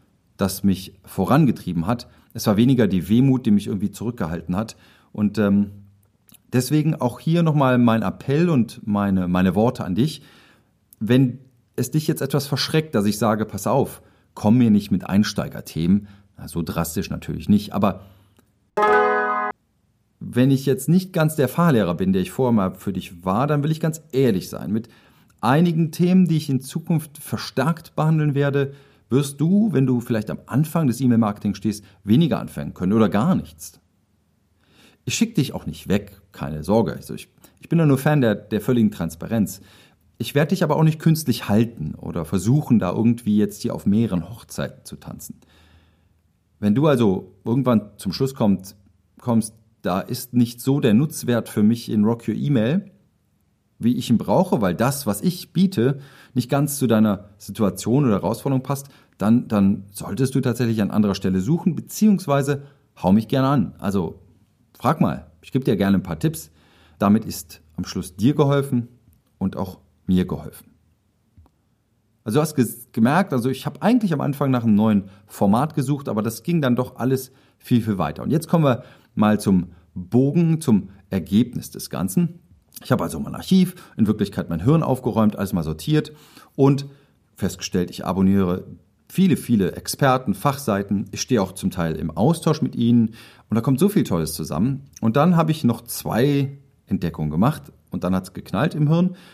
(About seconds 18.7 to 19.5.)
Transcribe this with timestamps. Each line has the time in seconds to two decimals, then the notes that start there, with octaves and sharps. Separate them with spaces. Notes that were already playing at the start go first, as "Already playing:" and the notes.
18.77 G#3
18.82 G#4
18.87 B3
18.92 B4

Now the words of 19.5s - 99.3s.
wenn ich jetzt nicht ganz der Fahrlehrer bin, der ich vorher mal für dich war, dann will ich ganz ehrlich sein. Mit einigen Themen, die ich in Zukunft verstärkt behandeln werde, wirst du, wenn du vielleicht am Anfang des E-Mail-Marketing stehst, weniger anfangen können oder gar nichts. Ich schicke dich auch nicht weg, keine Sorge. Also ich, ich bin ja nur Fan der, der völligen Transparenz. Ich werde dich aber auch nicht künstlich halten oder versuchen, da irgendwie jetzt hier auf mehreren Hochzeiten zu tanzen. Wenn du also irgendwann zum Schluss kommst, kommst, da ist nicht so der Nutzwert für mich in Rock Your Email, wie ich ihn brauche, weil das, was ich biete, nicht ganz zu deiner Situation oder Herausforderung passt, dann, dann solltest du tatsächlich an anderer Stelle suchen, beziehungsweise hau mich gerne an. Also frag mal, ich gebe dir gerne ein paar Tipps. Damit ist am Schluss dir geholfen und auch mir geholfen. Also du hast gemerkt, also ich habe eigentlich am Anfang nach einem neuen Format gesucht, aber das ging dann doch alles viel, viel weiter. Und jetzt kommen wir mal zum Bogen, zum Ergebnis des Ganzen. Ich habe also mein Archiv, in Wirklichkeit mein Hirn aufgeräumt, alles mal sortiert und festgestellt, ich abonniere viele, viele Experten, Fachseiten. Ich stehe auch zum Teil im Austausch mit ihnen und da kommt so viel Tolles zusammen. Und dann habe ich noch zwei Entdeckungen gemacht und dann hat es geknallt im Hirn.